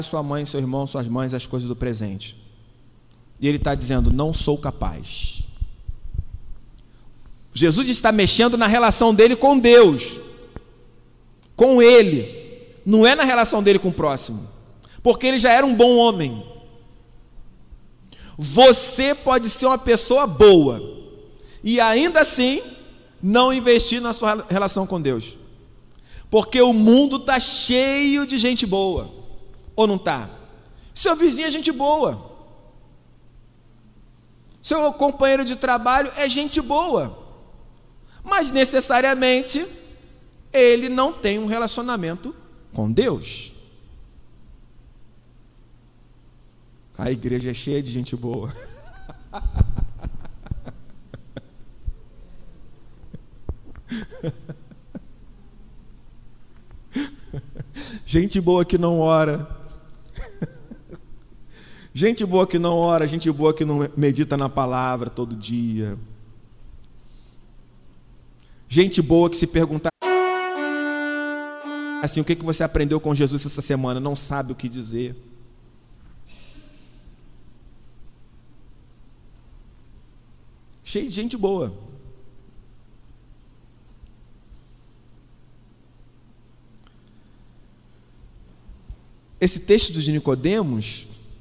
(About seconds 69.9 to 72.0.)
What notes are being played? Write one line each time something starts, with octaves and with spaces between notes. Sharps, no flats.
F#4
D4
D4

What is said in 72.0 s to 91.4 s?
assim: o que você aprendeu com Jesus essa semana? Não sabe o que dizer. Cheio de gente boa. Esse texto de Nicodemos